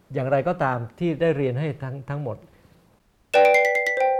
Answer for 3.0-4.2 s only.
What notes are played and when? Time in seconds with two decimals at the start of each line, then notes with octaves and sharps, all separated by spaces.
3.34 B4 D5 G5 E7
3.45 D7
3.54 C7
3.65 B6
3.75 C7
3.87 B6
3.97 C5 G5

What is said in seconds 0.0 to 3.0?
อย่างไรก็ตามที่ได้เรียนให้ทั้งทั้งหมด